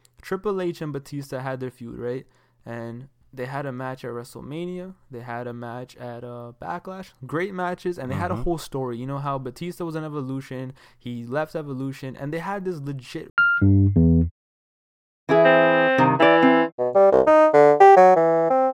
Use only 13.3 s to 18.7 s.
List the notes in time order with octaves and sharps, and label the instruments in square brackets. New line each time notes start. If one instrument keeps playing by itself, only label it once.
[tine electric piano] F6
G2
E2
[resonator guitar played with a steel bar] E3 E4 G#4
[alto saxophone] C4
[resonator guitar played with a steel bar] G2 C3 D#3
[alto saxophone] E3 [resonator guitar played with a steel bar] D5 E5
[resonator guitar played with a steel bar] C4
[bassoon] B2
G3
C2
D#4
D3
G4
F#3
E3
C4